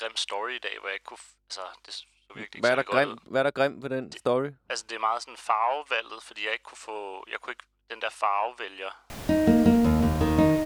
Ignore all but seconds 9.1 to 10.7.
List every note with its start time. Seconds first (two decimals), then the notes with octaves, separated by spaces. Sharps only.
9.29 D#4
9.47 A#3
9.66 A#3
9.84 D#2
10.02 D#2
10.21 D#3
10.38 D#4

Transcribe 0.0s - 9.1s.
grim story i dag, hvor jeg ikke kunne... Altså, det så virkelig ikke Hvad er, der grim, hvad er der grim ved den story? Altså, det er meget sådan farvevalget, fordi jeg ikke kunne få... Jeg kunne ikke... Den der farvevælger,